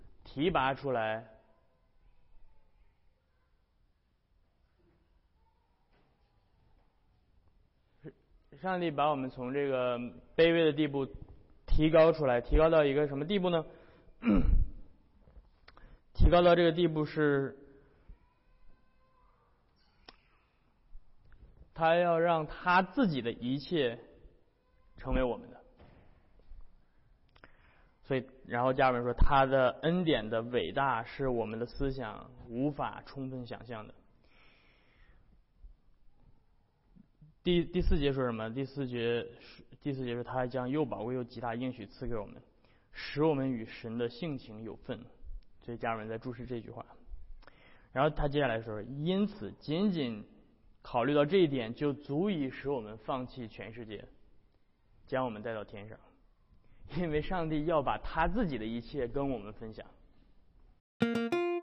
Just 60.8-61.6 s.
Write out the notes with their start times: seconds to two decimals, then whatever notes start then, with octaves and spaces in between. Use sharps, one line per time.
61.02 A#3
61.15 A#3
61.32 F4